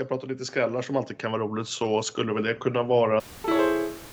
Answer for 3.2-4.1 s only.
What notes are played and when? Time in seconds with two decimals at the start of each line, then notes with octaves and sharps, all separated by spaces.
3.44 A4
3.48 E4
3.51 C#5
3.55 G#4
3.59 C5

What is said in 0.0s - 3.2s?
prata lite skrällar som alltid kan vara roligt, så skulle väl det kunna vara